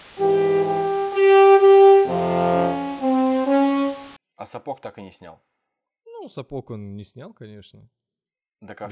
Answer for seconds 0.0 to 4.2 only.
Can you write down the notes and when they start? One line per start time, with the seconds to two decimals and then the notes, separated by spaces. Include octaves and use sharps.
0.18 G#2 E3 G4
0.65 G4
1.12 G4
1.59 G4
2.06 F2 C3 F3
2.53 C#4
3.00 C4
3.46 C#4